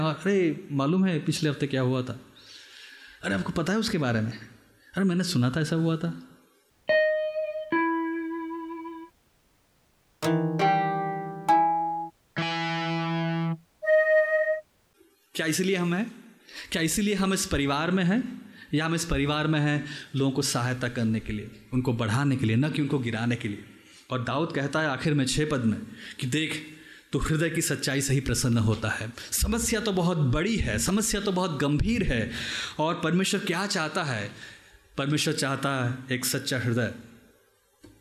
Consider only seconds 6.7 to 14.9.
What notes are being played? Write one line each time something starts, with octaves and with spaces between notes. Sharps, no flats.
D#5
E4
D#3 E3
G3 G4
E4 G#5
E3 G#5
D#5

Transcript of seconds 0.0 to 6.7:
और अरे, मालूम है पिछले हफ़्ते क्या हुआ था? अरे आपको पता है उसके बारे में? अरे मैंने सुना था ऐसा हुआ था।